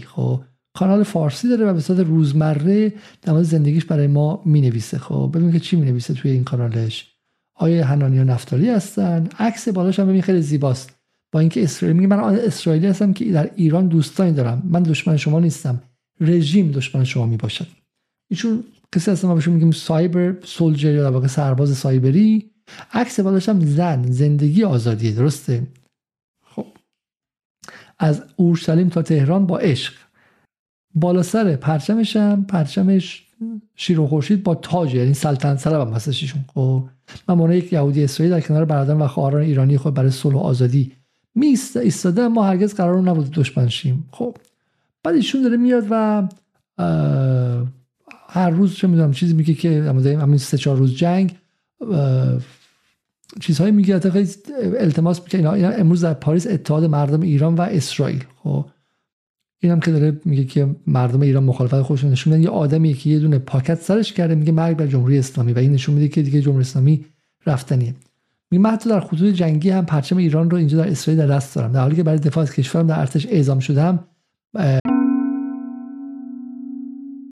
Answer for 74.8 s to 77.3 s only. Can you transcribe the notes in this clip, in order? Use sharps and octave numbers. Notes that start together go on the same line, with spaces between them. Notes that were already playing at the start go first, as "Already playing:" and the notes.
B3 C#4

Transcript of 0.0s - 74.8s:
خب کانال فارسی داره و به صورت روزمره در مورد زندگیش برای ما می نویسه خب ببینید که چی می نویسه توی این کانالش. آیا هنانیا نفتالی هستن؟ عکس بالاش هم ببین خیلی زیباست. با اینکه اسرائیل میگه من اسرائیلی هستم که در ایران دوستانی دارم. من دشمن شما نیستم. رژیم دشمن شما می باشد ایشون کسی هستم ما بهشون میگیم سایبر سولجر یا در واقع سرباز سایبری. عکس بالاش هم زن زندگی آزادیه درسته؟ از اورشلیم تا تهران با عشق. بالا سر پرچمش هم پرچمش شیر و خورشید با تاج یعنی سلطنت سلب هم هستششون خب. من یک یهودی اسرائیل در کنار برادران و خواهران ایرانی خود برای صلح و آزادی می ایستاده ما هرگز قرار نبود دشمن شیم. خب. بعد ایشون داره میاد و هر روز چه می‌دونم چیزی میگه که همین سه چهار روز جنگ چیزهایی میگه. التماس می‌کنه. اینا, اینا امروز در پاریس اتحاد مردم ایران و اسرائیل. خب اینم که داره میگه که مردم ایران مخالفت خودشون نشون میدن. یه آدمی که یه دونه پاکت سرش کرده میگه مرگ بر جمهوری اسلامی. و این نشون میده که دیگه جمهوری اسلامی رفتنیه. میگه من حتی در خطوط جنگی هم پرچم ایران رو اینجا در اسرائیل در دست دارم. در حالی که برای دفاع از کشورم در ارتش اعزام شدم